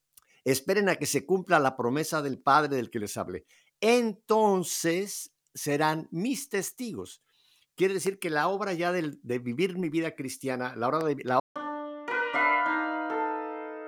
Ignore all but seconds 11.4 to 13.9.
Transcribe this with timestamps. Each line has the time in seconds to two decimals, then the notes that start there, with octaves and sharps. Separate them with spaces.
11.56 D4
12.08 A#4 B4
12.33 D4 E5 F5 B5
12.66 D#4
13.10 A4